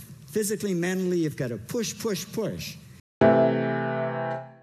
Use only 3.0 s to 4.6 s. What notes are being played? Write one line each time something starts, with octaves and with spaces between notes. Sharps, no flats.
C3 E3 A3